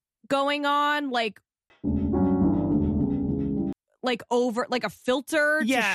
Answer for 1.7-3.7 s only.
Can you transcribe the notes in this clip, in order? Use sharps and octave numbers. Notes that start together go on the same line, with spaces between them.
E1 D2 C#3
G2 F#3 C#4 F#4
G1 G2 E3
E1 D2 D3
E2 C#3 G3
C#2 C#3 E3
C#3 G3 E4